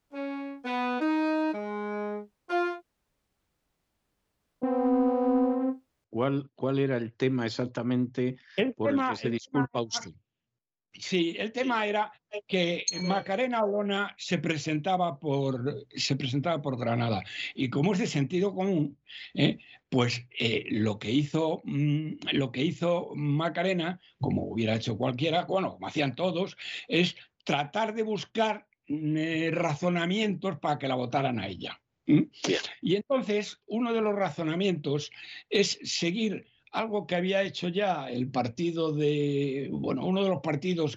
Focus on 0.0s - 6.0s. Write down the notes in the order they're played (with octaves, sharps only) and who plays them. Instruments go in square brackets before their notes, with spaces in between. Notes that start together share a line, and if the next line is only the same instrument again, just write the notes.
[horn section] C#4
B3
D#4
G#3
F4
[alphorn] B3 [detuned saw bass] C4